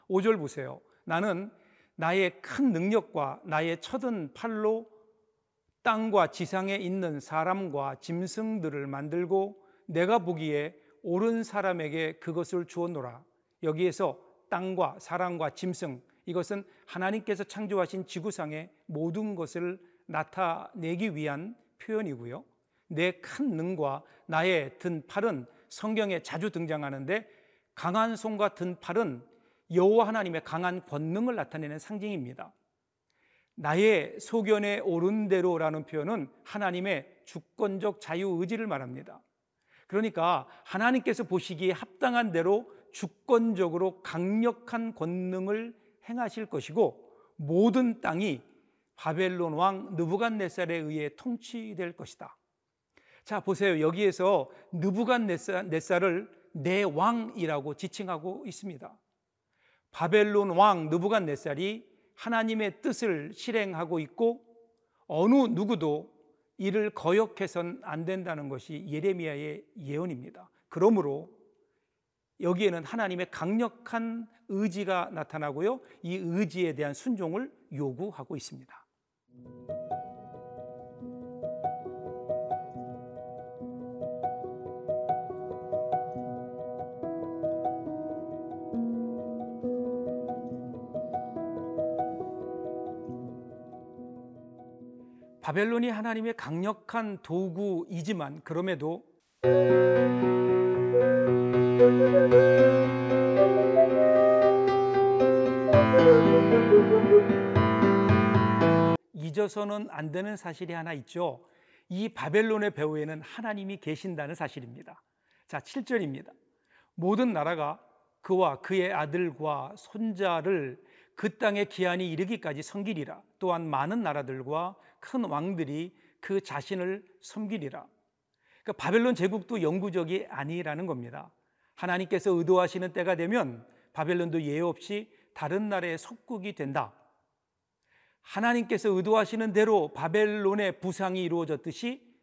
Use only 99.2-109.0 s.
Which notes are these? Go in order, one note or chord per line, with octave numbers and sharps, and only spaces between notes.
B2 C5
C#5
C5
F#3
B3
F#3
F#3
B2
B4
B3 C5
B2
B2
B3 B4
C5
B3
C#5
C5
B2 B4
C5
C4
C4
C4
G4 D5
D#5
C4
E5
C4
D#5
G4
G4
G4
G4
C4
C4
D#5
A2 D5
C5
E3
B4
A#4
G3
B4
A#3 A#4
G#4
G3
A4
G3
G#4
G3
A2
G3
A2
A2
E3